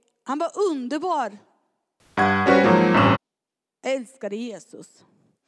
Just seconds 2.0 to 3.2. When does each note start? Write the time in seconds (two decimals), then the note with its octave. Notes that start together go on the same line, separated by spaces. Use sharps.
2.17 G2 F#5 G#6
2.46 G3 C#4 F#4 B4 C5
2.63 G#2 F3 F#3 A#3
2.94 A1 G2 C3 C#4 E7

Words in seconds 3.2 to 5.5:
älskade Jesus.